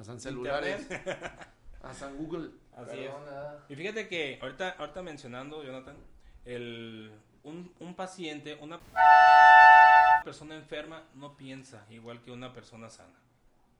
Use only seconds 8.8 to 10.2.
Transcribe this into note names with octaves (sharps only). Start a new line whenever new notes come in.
E5 F#5 A5